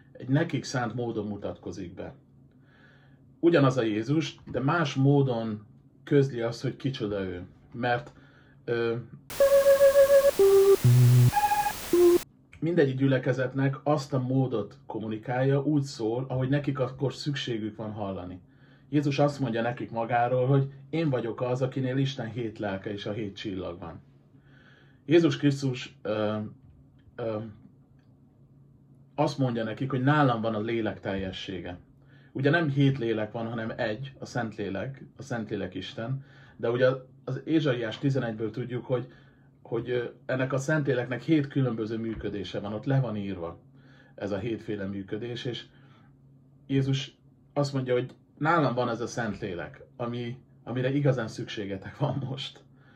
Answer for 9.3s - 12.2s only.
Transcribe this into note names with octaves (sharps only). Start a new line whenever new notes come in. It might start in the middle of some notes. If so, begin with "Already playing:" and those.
C#5
G4
B2
G#5
F4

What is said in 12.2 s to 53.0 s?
mindegyik gyülekezetnek azt a módot kommunikálja, úgy szól, ahogy nekik akkor szükségük van hallani. Jézus azt mondja nekik magáról, hogy én vagyok az, akinél Isten hét lelke és a hét csillag van. Jézus Krisztus ö, ö, azt mondja nekik, hogy nálam van a lélek teljessége. Ugye nem hét lélek van, hanem egy, a Szentlélek, a Szentlélek Isten, de ugye az Ézsaiás 11-ből tudjuk, hogy hogy ennek a Szentléleknek hét különböző működése van, ott le van írva ez a hétféle működés, és Jézus azt mondja, hogy nálam van ez a Szentlélek, ami, amire igazán szükségetek van most.